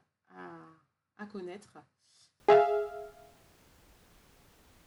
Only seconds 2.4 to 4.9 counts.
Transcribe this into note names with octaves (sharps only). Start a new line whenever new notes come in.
G#4 E5 F5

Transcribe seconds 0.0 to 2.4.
euh, à, connaître,